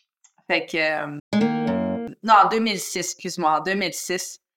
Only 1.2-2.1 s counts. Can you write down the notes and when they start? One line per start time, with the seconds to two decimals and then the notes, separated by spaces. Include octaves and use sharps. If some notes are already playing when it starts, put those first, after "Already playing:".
1.33 G#3
1.41 D#3 A#3
1.67 F#2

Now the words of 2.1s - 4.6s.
non, en 2006, excuse-moi, en 2006,